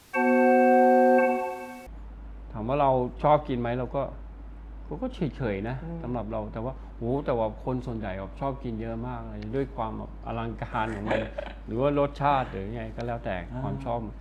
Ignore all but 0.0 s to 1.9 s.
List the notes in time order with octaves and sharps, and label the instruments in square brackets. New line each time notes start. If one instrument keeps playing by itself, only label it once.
[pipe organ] B3 F#4 C5 F#5 A5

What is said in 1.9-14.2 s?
ถามว่าเราชอบกินไหมเราก็ก็ก็เฉยๆนะอืมสำหรับเราแต่ว่าโหแต่ว่าคนส่วนใหญ่แบบชอบกินเยอะมากเลยด้วยความแบบอลังการของมันหรือว่ารสชาติหรือไงก็แล้วแต่ความชอบ